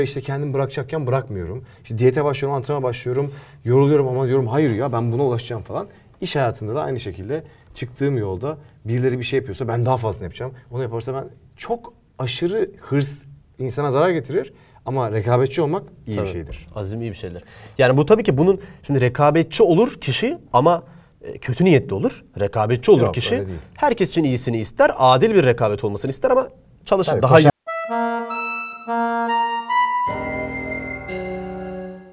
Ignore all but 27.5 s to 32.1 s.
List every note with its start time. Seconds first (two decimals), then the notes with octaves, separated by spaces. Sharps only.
27.68 E5
27.89 A#3
28.30 E6
28.87 A#3
29.28 A#5
29.69 B5
30.07 F1 A#1 D#2 D#5 A#5 C7
31.09 F#3 C#5